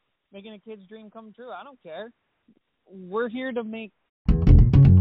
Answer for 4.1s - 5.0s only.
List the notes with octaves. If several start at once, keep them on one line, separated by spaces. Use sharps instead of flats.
E2
E1 D2
A#2
C#3
F#2